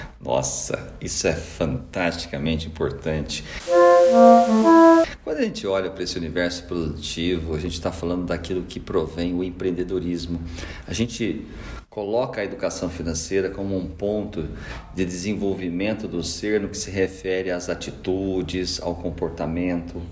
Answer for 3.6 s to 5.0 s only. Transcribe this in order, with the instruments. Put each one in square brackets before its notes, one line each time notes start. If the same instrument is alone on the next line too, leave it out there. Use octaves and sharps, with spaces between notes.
[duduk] F4 [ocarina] C5
[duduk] A#3
A3
[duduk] E4 [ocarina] E5